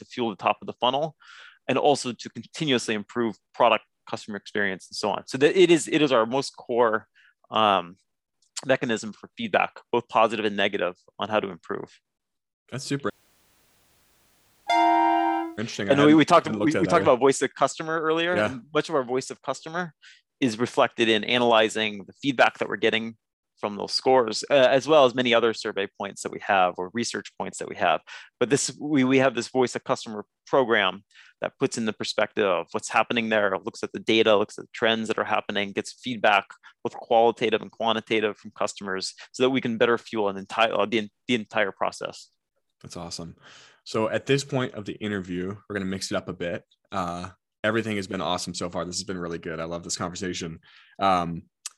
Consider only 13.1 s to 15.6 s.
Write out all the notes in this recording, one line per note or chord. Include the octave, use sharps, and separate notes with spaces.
E4 F5 G5 A#5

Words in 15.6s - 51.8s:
interesting. And we, we talked we, we talked about voice of customer earlier. Yeah. much of our voice of customer is reflected in analyzing the feedback that we're getting from those scores, uh, as well as many other survey points that we have or research points that we have. But this we, we have this voice of customer program that puts in the perspective of what's happening there, looks at the data, looks at the trends that are happening, gets feedback both qualitative and quantitative from customers so that we can better fuel an entire uh, the, the entire process. That's awesome. So at this point of the interview, we're going to mix it up a bit. Uh, everything has been awesome so far. This has been really good. I love this conversation. Um,